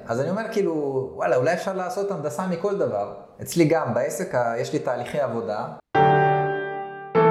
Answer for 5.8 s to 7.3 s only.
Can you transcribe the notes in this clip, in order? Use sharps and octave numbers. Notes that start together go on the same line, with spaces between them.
D3 F#3 A3 G4
E3 A3 A4